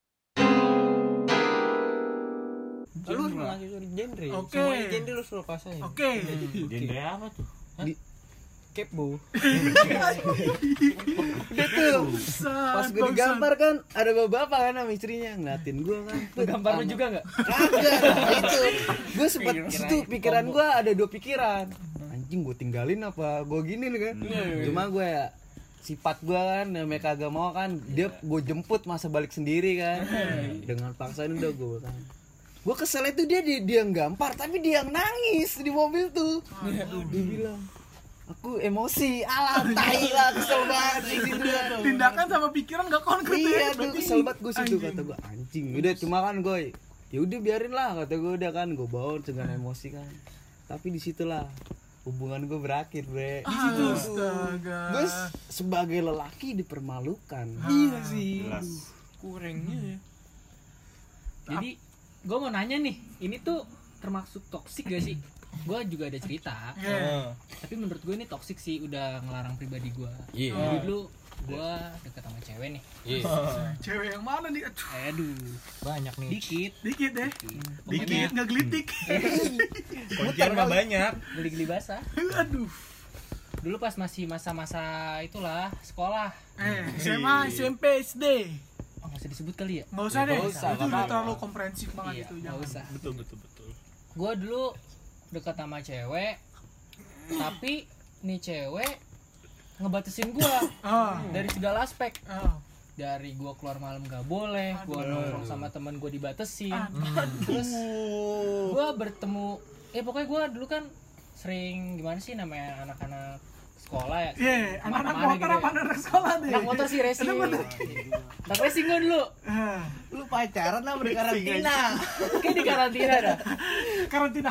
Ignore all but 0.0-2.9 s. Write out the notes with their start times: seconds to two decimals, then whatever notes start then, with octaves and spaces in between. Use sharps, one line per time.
0.36 C#3 G#3 B3 C4 G#4
1.28 A#3 B3 D4 E4 G4 G#4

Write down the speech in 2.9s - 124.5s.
lu harus menguasai seluruh genre Oke. semuanya genre lu suruh kuasain Oke. Genre apa tuh? kepo Udah tuh. Pas gue digambar kan ada bapak kan sama istrinya ngeliatin gue kan. Gambar lu juga nggak? Kagak, itu. Gue sempat situ pikiran gue ada dua pikiran. Anjing gue tinggalin apa gue gini nih kan. Cuma gue ya sifat gue kan namanya kagak mau kan dia gue jemput masa balik sendiri kan. Dengan paksaan udah gue kan. Gue kesel itu dia dia, dia gampar tapi dia yang nangis di mobil tuh. Dia bilang. aku emosi alah tai lah kesel banget di situ. Kan. Tindakan sama pikiran gak konkret iya ya. tuh Berarti- kesel banget gue situ kata gue anjing udah cuma kan gue ya udah biarin lah kata gue udah kan gue bawa dengan emosi kan. Tapi di situlah hubungan gue berakhir bre Astaga. gue s- sebagai lelaki dipermalukan Iya sih. Kurangnya ya. Jadi gue mau nanya nih, ini tuh termasuk toksik gak sih? Gue juga ada cerita, Iya. tapi menurut gue ini toksik sih, udah ngelarang pribadi gue. Iya. Jadi dulu gue deket sama cewek nih, Iya. Cewek yang mana nih? Aduh, aduh, banyak nih dikit, dikit deh. Pokoknya Dikit ngegelitik. Kuncian mah banyak. geli-geli basah. Aduh. Dulu pas masih masa-masa itulah sekolah, Eh, SMA, SMP, SD. oh nggak usah disebut kali ya? Nggak usah deh. Nggak usah, itu nggak udah terlalu komprehensif banget Iya, itu. nggak Jangan. usah. Betul betul betul. Gue dulu deket sama cewek, tapi nih cewek ngebatasin gue Ah. dari segala aspek. Ah. dari gua keluar malam gak boleh gua nongkrong sama temen gua dibatesin terus gua bertemu eh pokoknya gua dulu kan sering gimana sih namanya anak-anak sekolah ya Iya, anak-anak Ke mana-mana motor gitu apa ya. anak sekolah deh? anak motor sih racing anak racing gua dulu Ah. lu pacaran apa di karantina kayak di karantina dah Karantina